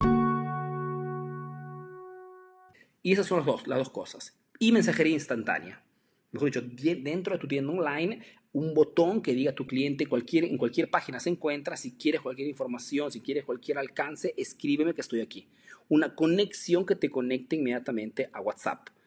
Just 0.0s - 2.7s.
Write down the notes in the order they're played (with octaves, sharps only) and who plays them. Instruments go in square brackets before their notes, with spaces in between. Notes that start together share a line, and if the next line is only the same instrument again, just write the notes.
[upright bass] D3 A#3 [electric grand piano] F#4 C#6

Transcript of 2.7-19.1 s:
Y esas son las dos, las dos cosas. Y mensajería instantánea mejor dicho, dentro de tu tienda online, un botón que diga a tu cliente cualquier, en cualquier página se encuentra, si quieres cualquier información, si quieres cualquier alcance, escríbeme que estoy aquí. Una conexión que te conecte inmediatamente a WhatsApp.